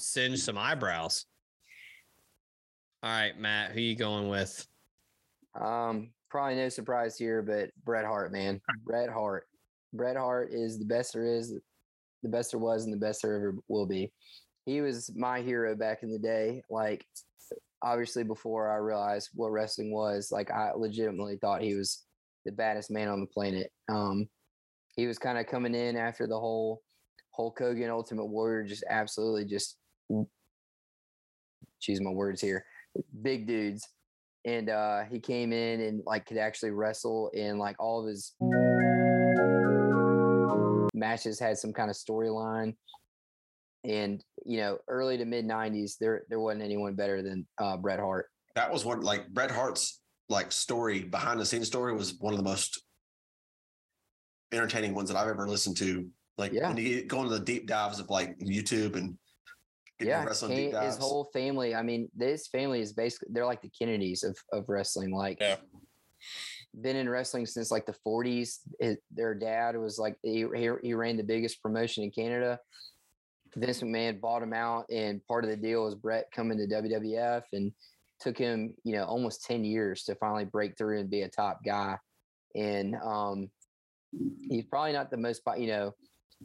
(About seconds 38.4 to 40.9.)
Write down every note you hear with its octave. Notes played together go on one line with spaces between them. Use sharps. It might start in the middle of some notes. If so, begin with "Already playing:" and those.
Already playing: B2 F#3 B3
B4 D#5
C#5 F5
B2 G#3 C#4 A#4 C#5
G#4 B4
F#4 A#4
A#2 F3 G#3 D#4 F4 G#4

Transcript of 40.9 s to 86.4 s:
matches had some kind of storyline and you know early to mid 90s there there wasn't anyone better than uh Bret Hart That was one like Bret Hart's like story behind the scenes story was one of the most entertaining ones that I've ever listened to. Like Yeah. when you go into the deep dives of like YouTube and yeah his whole family I mean this family is basically they're like the Kennedys of of wrestling like Yeah. Been in wrestling since like the 40s His- their dad was like he, he, ran the biggest promotion in Canada Vince McMahon bought him out, and part of the deal was Bret coming to WWF, and took him, you know, almost ten years to finally break through and be a top guy. And um, he's probably not the most, you know,